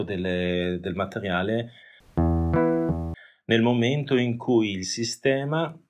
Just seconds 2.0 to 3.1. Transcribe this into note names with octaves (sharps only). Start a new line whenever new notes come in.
E2
E3 B3 E4
E2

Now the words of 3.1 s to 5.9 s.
nel momento in cui il sistema